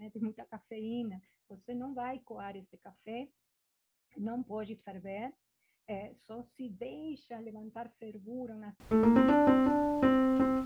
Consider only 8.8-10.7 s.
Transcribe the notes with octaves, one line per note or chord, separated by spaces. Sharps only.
A3
A#3
C4
D4
C4
D4
C4
C4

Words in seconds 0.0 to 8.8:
né? tem muita cafeína. Você não vai coar esse café, não pode ferver, é, só se deixa levantar fervura umas